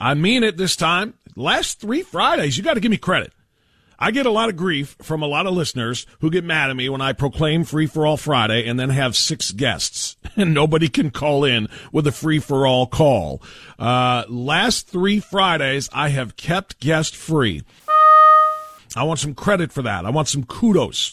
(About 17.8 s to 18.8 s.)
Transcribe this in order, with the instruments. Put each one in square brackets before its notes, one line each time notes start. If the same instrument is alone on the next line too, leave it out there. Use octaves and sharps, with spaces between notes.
[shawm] D#5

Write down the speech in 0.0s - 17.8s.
I mean it this time. Last three Fridays, you got to give me credit. I get a lot of grief from a lot of listeners who get mad at me when I proclaim free for all Friday and then have six guests and nobody can call in with a free for all call. Uh, last three Fridays, I have kept guest free.